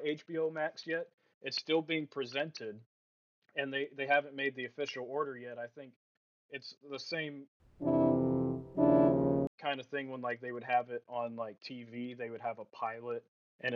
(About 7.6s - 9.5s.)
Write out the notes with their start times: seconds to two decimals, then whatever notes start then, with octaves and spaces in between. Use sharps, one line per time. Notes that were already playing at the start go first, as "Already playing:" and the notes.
7.81 F2 C3 E3 D4 E4
8.76 D#2 C#3 F3 D4 E4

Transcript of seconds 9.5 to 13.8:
kind of thing when like they would have it on like TV. They would have a pilot, and